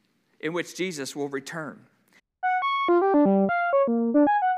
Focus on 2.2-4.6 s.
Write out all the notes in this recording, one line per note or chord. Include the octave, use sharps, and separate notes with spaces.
F#5
C#6
F4
G4
D4
G3
F5
C#5
A#3
D4
G#5
F#5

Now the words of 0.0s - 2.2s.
in which Jesus will return.